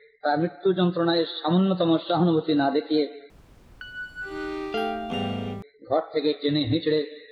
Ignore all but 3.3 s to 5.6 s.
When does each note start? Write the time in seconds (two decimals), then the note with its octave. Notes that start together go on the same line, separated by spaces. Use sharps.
3.81 F#6
4.25 D#4 G4
4.74 A3 F5 G5
5.10 E2 G#2 G3 A#5